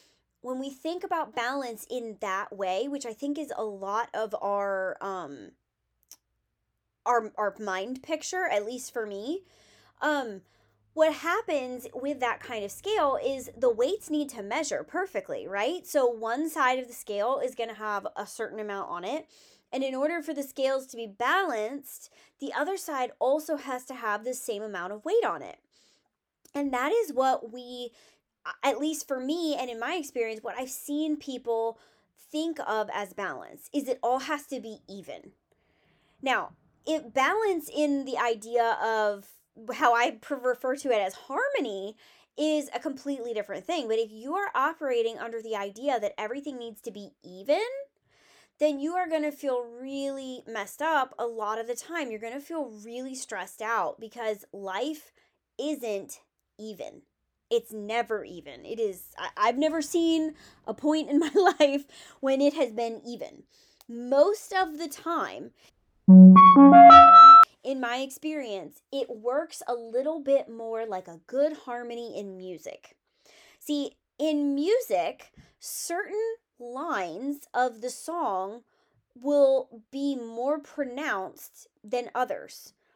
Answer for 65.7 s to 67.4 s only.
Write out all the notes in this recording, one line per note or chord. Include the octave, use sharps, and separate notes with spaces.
F#3
C#6
C#4
F5
E6